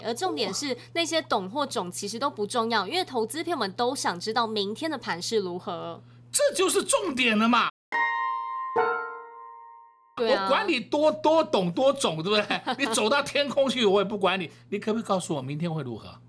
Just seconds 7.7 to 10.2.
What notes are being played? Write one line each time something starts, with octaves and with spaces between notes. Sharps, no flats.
A#5 C6
A4 A#4 F#5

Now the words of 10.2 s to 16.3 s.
对啊、我管你多多懂多种，对不对？你走到天空去，我也不管你。你可不可以告诉我明天会如何？